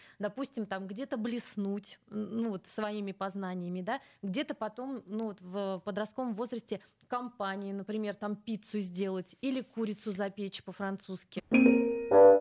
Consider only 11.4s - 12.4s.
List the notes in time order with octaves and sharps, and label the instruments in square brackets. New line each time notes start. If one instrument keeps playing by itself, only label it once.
[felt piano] A#3 C4 D#7
A#4
[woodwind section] G2